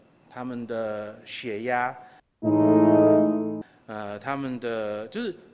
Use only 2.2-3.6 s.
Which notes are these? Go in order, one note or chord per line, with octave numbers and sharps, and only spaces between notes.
A2 E3 G#3 A3 D#4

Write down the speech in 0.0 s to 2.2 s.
他们的血压、